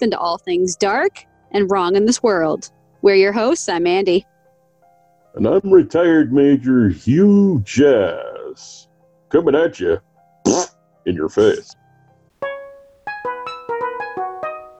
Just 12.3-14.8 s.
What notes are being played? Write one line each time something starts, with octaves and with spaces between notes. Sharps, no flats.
C#5
G#5
B4
E6
A#4
B4
G#5
F#4
D#5